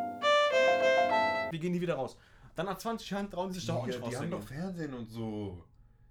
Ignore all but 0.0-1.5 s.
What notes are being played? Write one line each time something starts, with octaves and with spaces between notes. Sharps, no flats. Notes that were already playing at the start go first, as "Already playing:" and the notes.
Already playing: F5
D5
C5 E5
F5
C5 E5
F5
E5 A5